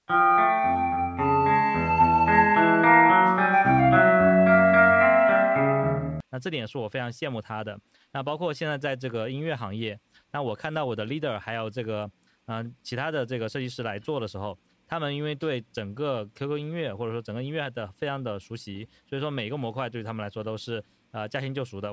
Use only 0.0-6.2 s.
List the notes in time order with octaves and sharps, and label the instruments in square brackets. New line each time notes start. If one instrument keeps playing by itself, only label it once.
[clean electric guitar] F3 [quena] G5
[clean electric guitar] A3
F2
F2
[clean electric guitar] C#3 [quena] A5
[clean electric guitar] G#3
E2
E2
G#3
E3
A#3
F#3
[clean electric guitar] G3 [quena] G#5
[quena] G5
[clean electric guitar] C2 [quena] G5
[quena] F5
[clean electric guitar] F#3 [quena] E5 F5
[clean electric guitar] F#2
A#3
A#3
C4
G3
C#3
D#2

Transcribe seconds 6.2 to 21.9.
那这点是我非常羡慕他的。那包括现在在这个音乐行业，那我看到我的 leader 还有这个 嗯其他的这个设计师来做的时候。他们因为对整个 QQ 音乐或者说整个音乐的非常的熟悉，所以说每个模块对于他们来说都是呃驾轻就熟的。